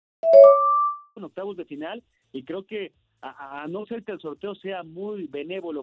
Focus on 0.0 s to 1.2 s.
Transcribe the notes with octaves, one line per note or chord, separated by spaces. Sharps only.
E5
C#5
D6